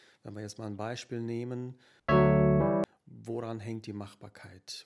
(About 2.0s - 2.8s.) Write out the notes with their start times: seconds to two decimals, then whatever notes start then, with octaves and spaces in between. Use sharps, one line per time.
2.08 D2 D3 F#3 C#5 E5
2.60 E3 G3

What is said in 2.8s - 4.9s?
woran hängt die Machbarkeit?